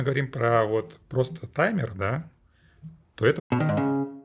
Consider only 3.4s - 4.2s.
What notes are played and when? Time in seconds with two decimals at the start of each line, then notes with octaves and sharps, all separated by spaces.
3.52 B2
3.60 D#3
3.69 G#2
3.77 C#3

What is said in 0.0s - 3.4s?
мы говорим про вот просто таймер, да, то это